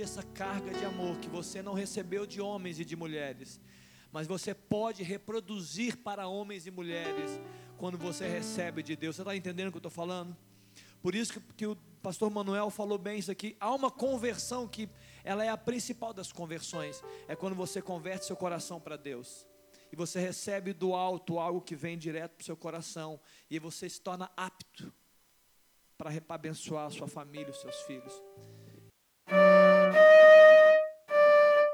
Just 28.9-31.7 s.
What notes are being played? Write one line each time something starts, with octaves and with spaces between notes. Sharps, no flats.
F#3 D5
D#5
D5